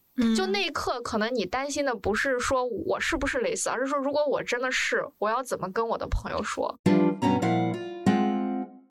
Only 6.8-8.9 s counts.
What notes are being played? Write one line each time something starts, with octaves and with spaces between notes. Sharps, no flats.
E3 F3 G3 D4 F4
G2 B2 B3 C#4 A#5
A#2 F3 E4 F5 F#5
F4
G#3 C4 F4 F#5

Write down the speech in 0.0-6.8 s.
就那一刻，可能你担心的不是说我是不是蕾丝，而是说如果我真的是，我要怎么跟我的朋友说？